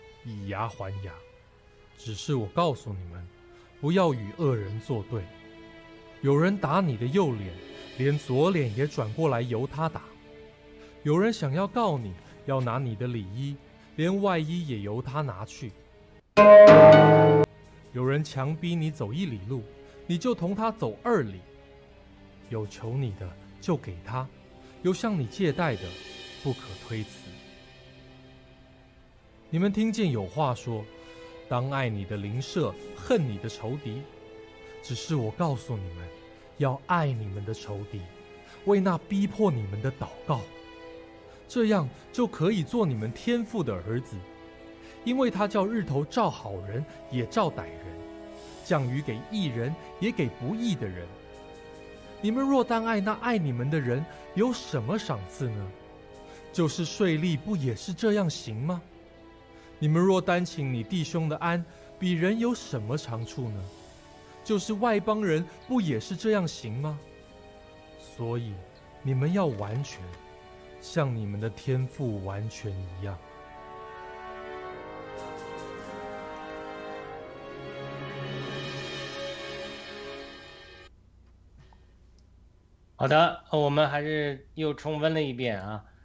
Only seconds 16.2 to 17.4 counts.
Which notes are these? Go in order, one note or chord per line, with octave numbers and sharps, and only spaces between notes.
G#3 C5
A2 D#3 F3 A3 D4 G4
F#5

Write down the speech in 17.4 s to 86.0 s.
有人强逼你走一里路，你就同他走二里。有求你的就给他，有向你借贷的，不可推辞。你们听见有话说。当爱你的邻舍，恨你的仇敌。只是我告诉你们，要爱你们的仇敌，为那逼迫你们的祷告。这样就可以做你们天父的儿子，因为他叫日头照好人也照歹人，降雨给义人也给不义的人。你们若单爱那爱你们的人，有什么赏赐呢？就是税吏不也是这样行吗？你们若单请你弟兄的安，比人有什么长处呢？就是外邦人不也是这样行吗？所以你们要完全，像你们的天赋完全一样。好的，我们还是又重温了一遍啊。